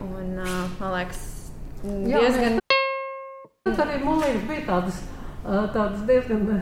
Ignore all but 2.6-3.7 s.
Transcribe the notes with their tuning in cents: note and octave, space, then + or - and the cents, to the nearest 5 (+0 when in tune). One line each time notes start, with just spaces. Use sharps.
C5 +45